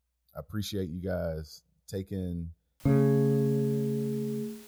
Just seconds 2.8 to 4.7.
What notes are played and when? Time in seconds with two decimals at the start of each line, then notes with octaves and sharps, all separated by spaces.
2.85 C#3 A3 G#4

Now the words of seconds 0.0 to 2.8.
I appreciate you guys taking